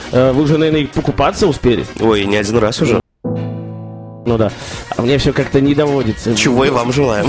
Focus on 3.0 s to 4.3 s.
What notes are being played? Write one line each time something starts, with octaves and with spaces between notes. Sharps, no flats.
A2 E3 B3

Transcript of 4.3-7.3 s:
Ну да. А мне все как-то не доводится. Чего и вам желаем.